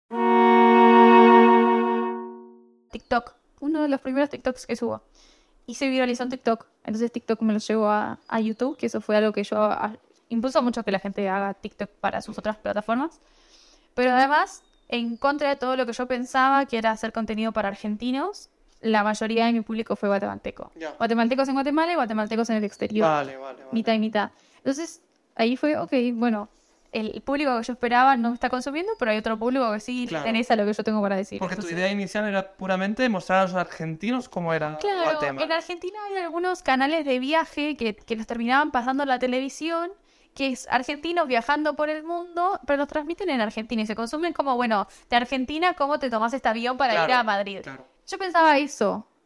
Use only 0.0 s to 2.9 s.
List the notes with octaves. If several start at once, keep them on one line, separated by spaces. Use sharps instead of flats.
A#3 F#4